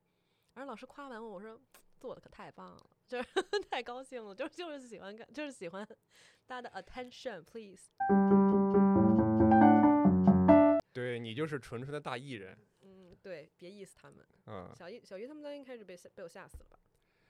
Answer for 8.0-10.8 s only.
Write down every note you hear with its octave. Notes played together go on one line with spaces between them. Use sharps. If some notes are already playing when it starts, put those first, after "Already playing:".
Already playing: G5
G3
G3
G3
G3
A2
A2
A2
G5
D4 F#5
D4
F#2
F#2
D4 E5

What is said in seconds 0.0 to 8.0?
而老师夸完我，我说做的可太棒了，就是太高兴了，就是就是喜欢看，就是喜欢 大家的 attention please。